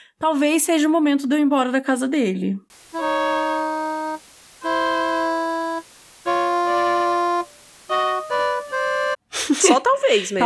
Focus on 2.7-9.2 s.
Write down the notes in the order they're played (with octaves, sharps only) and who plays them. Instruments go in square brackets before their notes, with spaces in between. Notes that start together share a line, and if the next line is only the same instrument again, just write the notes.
[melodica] E4
[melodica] D#4 [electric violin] C#5
[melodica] E4 [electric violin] C5
[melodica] F4 [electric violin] C#5
[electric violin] D5
[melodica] F#4 [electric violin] D#5
[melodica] B4 [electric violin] D5
[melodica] C5 [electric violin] D5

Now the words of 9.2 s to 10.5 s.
Só talvez mesmo.